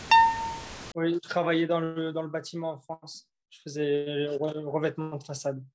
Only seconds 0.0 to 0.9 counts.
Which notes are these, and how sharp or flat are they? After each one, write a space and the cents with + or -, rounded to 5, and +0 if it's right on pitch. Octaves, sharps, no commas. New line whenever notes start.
A#5 -40